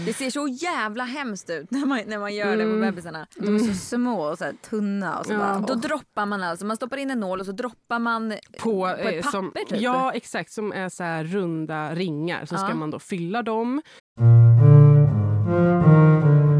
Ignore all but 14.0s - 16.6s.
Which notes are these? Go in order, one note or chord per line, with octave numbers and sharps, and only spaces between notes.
A#2
D3
G#2
F3
D#3
D3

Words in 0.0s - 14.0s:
Det ser så jävla hemskt ut när man, när man gör det på bebisarna. De är så små och så här, tunna. Och så bara, Då droppar man alltså, man stoppar in en nål och så droppar man På, på ett eh, som, papper typ. Ja, exakt. Som är så här runda ringar. Så ska man då fylla dem.